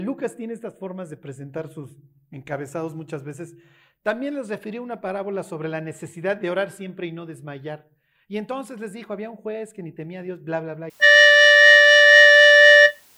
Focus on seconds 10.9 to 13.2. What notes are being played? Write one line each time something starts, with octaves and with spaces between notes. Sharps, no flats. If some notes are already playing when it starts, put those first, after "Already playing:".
D5 A#6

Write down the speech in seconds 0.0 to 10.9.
Lucas tiene estas formas de presentar sus encabezados muchas veces. También les refirió una parábola sobre la necesidad de orar siempre y no desmayar. Y entonces les dijo, había un juez que ni temía a Dios, bla, bla, bla,